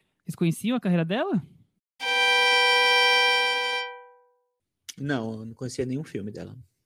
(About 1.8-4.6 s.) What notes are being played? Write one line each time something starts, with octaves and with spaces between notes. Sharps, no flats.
B4 G5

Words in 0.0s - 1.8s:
Vocês conheciam a carreira dela?